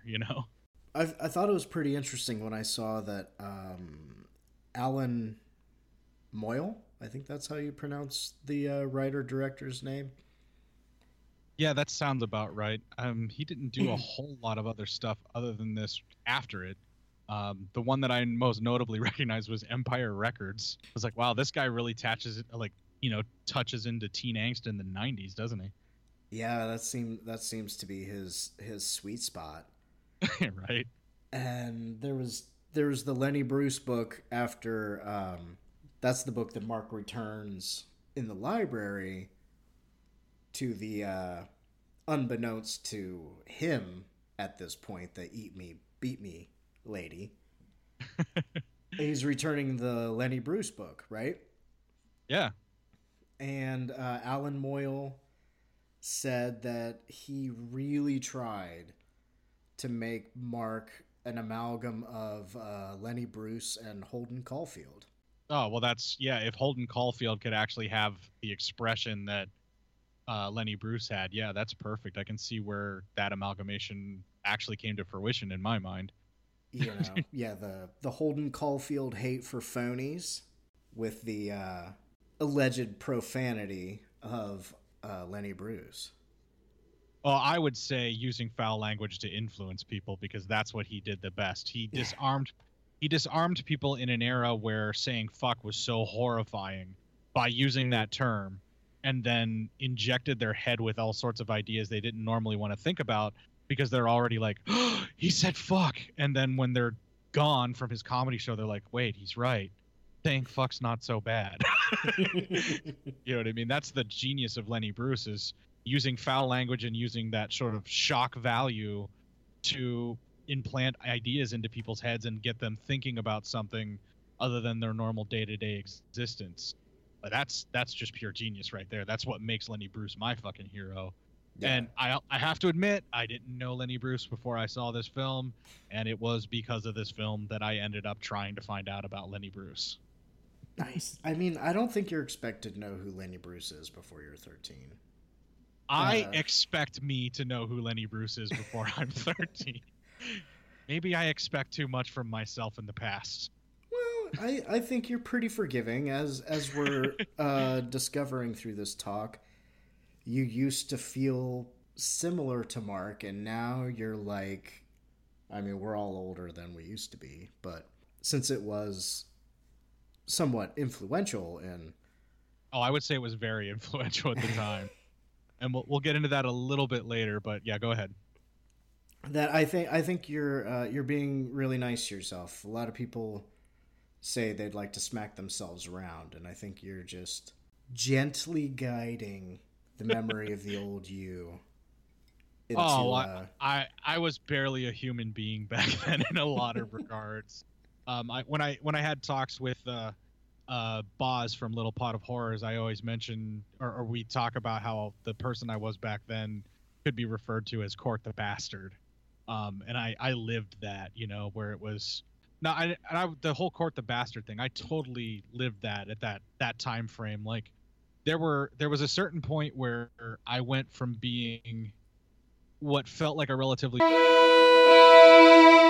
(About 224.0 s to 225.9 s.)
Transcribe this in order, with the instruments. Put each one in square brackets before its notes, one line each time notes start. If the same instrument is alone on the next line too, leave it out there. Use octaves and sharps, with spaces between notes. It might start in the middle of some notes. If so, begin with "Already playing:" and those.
Already playing: [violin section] E4
[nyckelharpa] B4
[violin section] E4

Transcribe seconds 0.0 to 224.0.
you know I, I thought it was pretty interesting when I saw that um, Allan Moyle, I think that's how you pronounce the uh, writer director's name. Yeah, that sounds about right. Um, he didn't do a whole lot of other stuff other than this after it. Um, the one that I most notably recognized was Empire Records. I was like, wow, this guy really touches it, like you know, touches into teen angst in the '90s, doesn't he? Yeah, that seems that seems to be his his sweet spot. right. And there was there was the Lenny Bruce book after. Um, that's the book that Mark returns in the library to the uh, unbeknownst to him at this point the eat me beat me lady he's returning the lenny bruce book right Yeah. And uh, allan moyle said that he really tried to make mark an amalgam of uh, lenny bruce and holden caulfield Oh well, that's yeah. If Holden Caulfield could actually have the expression that uh, Lenny Bruce had, yeah, that's perfect. I can see where that amalgamation actually came to fruition in my mind. you know yeah the the holden caulfield hate for phonies with the uh, alleged profanity of uh, lenny bruce. Well, I would say using foul language to influence people because that's what he did the best. He disarmed he disarmed people in an era where saying fuck was so horrifying by using that term and then injected their head with all sorts of ideas they didn't normally want to think about because they're already like oh, he said fuck! And then when they're gone from his comedy show they're like wait he's right saying fuck's not so bad. You know what i mean? That's the genius of lenny bruce is using foul language and using that sort of shock value to implant ideas into people's heads and get them thinking about something other than their normal day-to-day existence. But that's that's just pure genius right there. That's what makes lenny bruce my fucking hero. And I, I have to admit i didn't know lenny bruce before i saw this film and it was because of this film that i ended up trying to find out about lenny bruce nice i mean i don't think you're expected to know who lenny bruce is before you're 13 I Uh. expect me to know who Lenny Bruce is before I'm 13. Maybe I expect too much from myself in the past. Well, I, I think you're pretty forgiving as as we're uh, discovering through this talk. You used to feel similar to Mark, and now you're like, I mean, we're all older than we used to be, but since it was somewhat influential in Oh, I would say it was very influential at the time. and we'll, we'll get into that a little bit later, but yeah, go ahead. that I think I think you're uh, you're being really nice to yourself. A lot of people say they'd like to smack themselves around, and I think you're just gently guiding the memory of the old you. Into, oh, uh, I, I I was barely a human being back then in a lot of regards. Um, I when I when I had talks with uh, uh, Boz from Little Pot of Horrors, I always mention or, or we talk about how the person I was back then could be referred to as Cort the Bastard. Um, and I I lived that, you know, where it was. No, I, and I the whole Cort the Bastard thing. I totally lived that at that that time frame. Like there were there was a certain point where I went from being what felt like a relatively